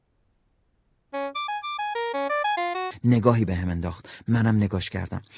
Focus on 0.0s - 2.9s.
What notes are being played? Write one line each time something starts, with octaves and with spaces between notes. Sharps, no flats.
C#4
D6
G#5
D6
G#5
A#4
C#4
D5
G#5
F4
F#4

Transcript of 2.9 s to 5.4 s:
نگاهی به هم انداخت. منم نگاش کردم.